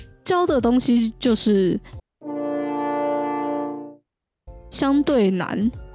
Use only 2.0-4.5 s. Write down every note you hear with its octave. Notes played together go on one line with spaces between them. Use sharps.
A#2 D3 D4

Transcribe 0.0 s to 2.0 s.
教的东西就是